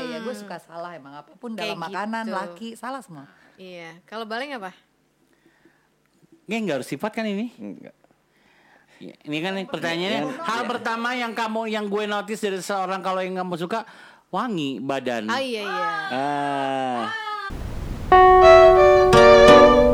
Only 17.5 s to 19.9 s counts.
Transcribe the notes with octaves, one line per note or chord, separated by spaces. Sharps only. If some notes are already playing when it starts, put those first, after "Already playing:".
F#4
E5
D5
A#3 D5 A#5
B3 D4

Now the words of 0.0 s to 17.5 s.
iya, gue suka salah emang apa pun Kayak dalam makanan, gitu. laki salah semua. Iya, kalau baleng apa? Nggak, nggak harus sifat kan ini? Enggak. Ya, Ini kan pertanyaannya hal pertama yang kamu yang gue notice dari seorang kalau yang kamu suka wangi badan. Ah iya iya. Ah.